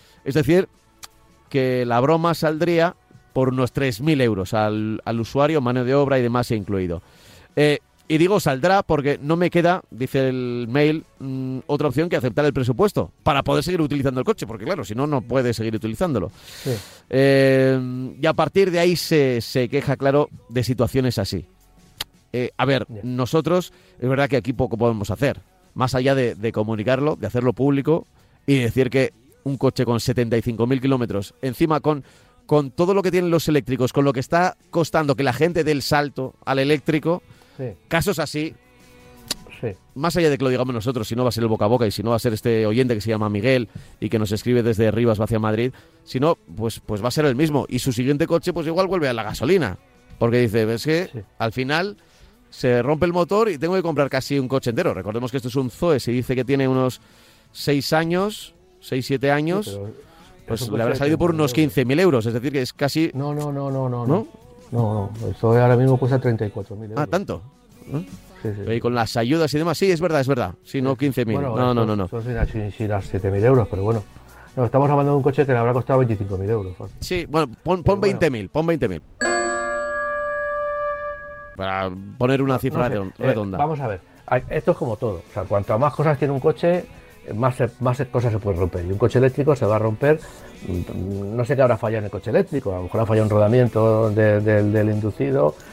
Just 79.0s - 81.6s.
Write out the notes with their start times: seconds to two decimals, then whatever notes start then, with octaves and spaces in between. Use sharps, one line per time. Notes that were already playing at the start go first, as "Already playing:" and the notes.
79.21 B3 F4 D5 G#6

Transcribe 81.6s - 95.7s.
para poner una cifra eh, redonda. vamos a ver, esto es como todo. O sea, cuanto más cosas tiene un coche, más, más cosas se pueden romper. Y un coche eléctrico se va a romper, mm, no sé qué habrá fallado en el coche eléctrico, a lo mejor ha fallado un rodamiento del inducido